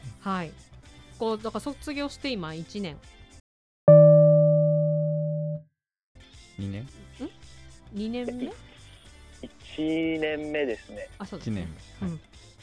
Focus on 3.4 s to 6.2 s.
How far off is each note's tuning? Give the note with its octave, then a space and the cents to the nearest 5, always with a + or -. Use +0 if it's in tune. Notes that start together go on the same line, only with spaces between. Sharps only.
D#3 +0 D5 +0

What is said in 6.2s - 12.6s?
2年？2年目？1年目ですね。あそうです1ね 年目。うん、